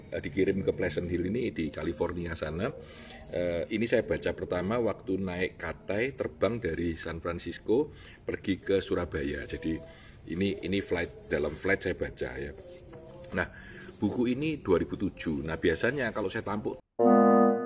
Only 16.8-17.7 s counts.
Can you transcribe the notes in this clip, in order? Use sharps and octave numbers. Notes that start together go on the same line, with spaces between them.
A#2 G#3 B3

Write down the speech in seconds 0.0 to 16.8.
eh, dikirim ke Pleasant Hill ini di California sana. Eh, ini saya baca pertama waktu naik katai terbang dari San Francisco pergi ke Surabaya. Jadi ini ini flight dalam flight saya baca ya. Nah buku ini 2007 nah biasanya kalau saya tampuk